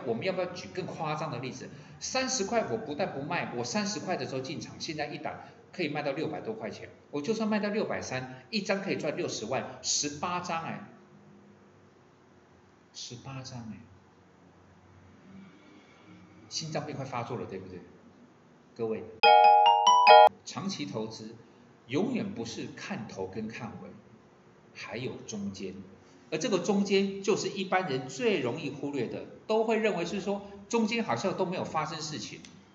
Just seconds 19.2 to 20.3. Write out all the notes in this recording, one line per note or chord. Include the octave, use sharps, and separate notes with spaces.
A#4 D#5 F#5 G#5
G#5
A#5
B5
A#4 D#5 F#5 G#5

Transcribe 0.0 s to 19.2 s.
我们要不要举更夸张的例子？三十块我不但不卖，我三十块的时候进场，现在一档可以卖到六百多块钱。我就算卖到六百三，一张可以赚六十万，十八张哎。十八张哎，心脏病快发作了，对不对？各位，